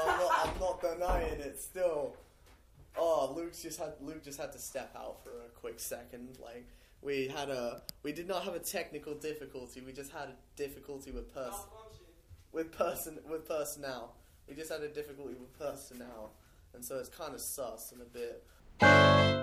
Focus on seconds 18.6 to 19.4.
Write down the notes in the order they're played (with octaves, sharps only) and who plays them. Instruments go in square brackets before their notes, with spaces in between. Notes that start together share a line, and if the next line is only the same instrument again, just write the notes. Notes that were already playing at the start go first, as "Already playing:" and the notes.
[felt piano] G1 F#6 [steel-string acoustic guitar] D3 C#5 [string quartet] C5 E5 [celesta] G#5 G6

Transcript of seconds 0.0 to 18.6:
I'm not. I'm not denying it. Still, oh, Luke's just had Luke just had to step out for a quick second. Like we had a, we did not have a technical difficulty. We just had a difficulty with person, with person, with personnel. We just had a difficulty with personnel, and so it's kind of sus and a bit